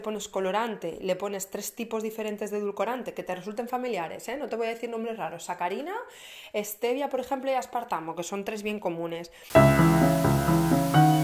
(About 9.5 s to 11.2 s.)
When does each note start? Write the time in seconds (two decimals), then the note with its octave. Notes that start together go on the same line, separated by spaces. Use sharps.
9.55 C#2 E5
9.79 E3
10.01 C#3
10.24 C#2
10.48 E3
10.71 C#3
10.94 D#3 F#5